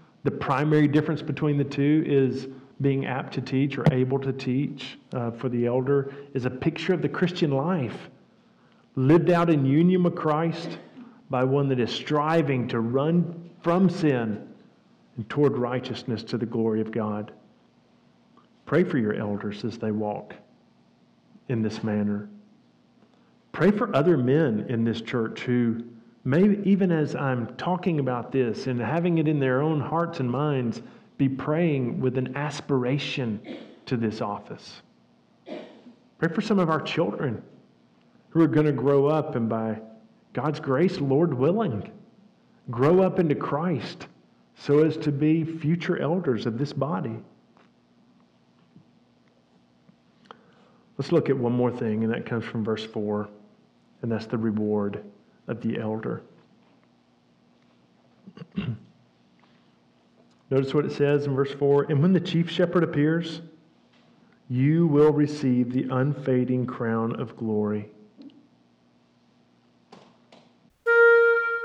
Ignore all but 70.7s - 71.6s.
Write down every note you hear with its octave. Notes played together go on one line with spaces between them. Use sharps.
A#4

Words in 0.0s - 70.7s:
the primary difference between the two is being apt to teach or able to teach uh, for the elder, is a picture of the Christian life lived out in union with Christ by one that is striving to run from sin and toward righteousness to the glory of God. Pray for your elders as they walk in this manner. Pray for other men in this church who, may, even as I'm talking about this and having it in their own hearts and minds, be praying with an aspiration to this office. Pray for some of our children who are going to grow up and by God's grace, Lord willing, grow up into Christ so as to be future elders of this body. Let's look at one more thing, and that comes from verse 4 and that's the reward of the elder. Notice what it says in verse 4 And when the chief shepherd appears, you will receive the unfading crown of glory.